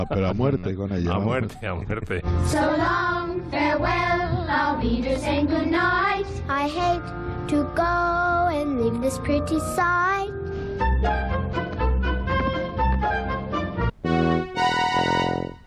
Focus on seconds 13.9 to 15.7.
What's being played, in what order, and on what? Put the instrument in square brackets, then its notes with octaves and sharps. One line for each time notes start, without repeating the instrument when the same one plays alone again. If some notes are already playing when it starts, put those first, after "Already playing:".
[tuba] E2 [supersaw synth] F#4
[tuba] E1 [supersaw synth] F#5 A#5 B5
[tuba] F1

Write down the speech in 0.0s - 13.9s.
Ah, pero a muerte con ella. A muerte, a muerte. So long, farewell, I'll be to saying good night. I hate to go and leave this pretty sight.